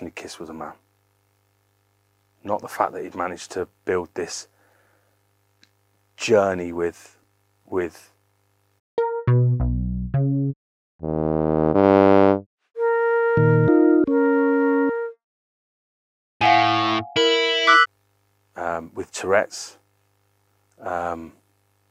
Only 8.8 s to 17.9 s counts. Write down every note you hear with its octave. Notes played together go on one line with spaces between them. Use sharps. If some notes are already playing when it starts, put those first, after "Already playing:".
A#4
B2
B1
C#3
D#2
G2
A#4
A#2 D#3
D#4 F4
C#4 A#4
A2 F5 F#5 G#5
E4 A#4 F#7
D6 E6 F#6 B6